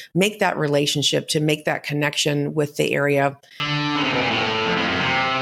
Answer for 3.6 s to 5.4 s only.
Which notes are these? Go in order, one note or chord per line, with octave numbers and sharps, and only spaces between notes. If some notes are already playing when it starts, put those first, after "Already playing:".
Already playing: D3
C#3
C3
B2
A#2
A2
F2
F2
F#2
C3